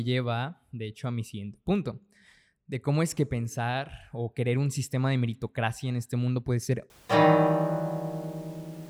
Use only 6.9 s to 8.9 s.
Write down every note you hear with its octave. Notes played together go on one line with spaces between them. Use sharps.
D#3 E3 F#3 G3 B3